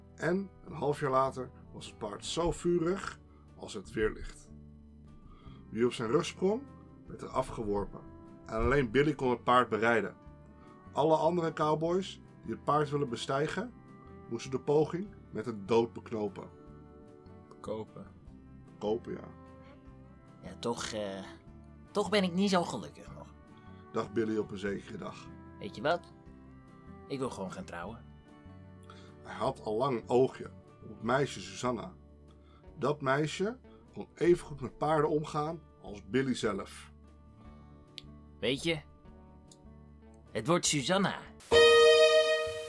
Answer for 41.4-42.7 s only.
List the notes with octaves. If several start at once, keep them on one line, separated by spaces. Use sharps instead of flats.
A#4 D#5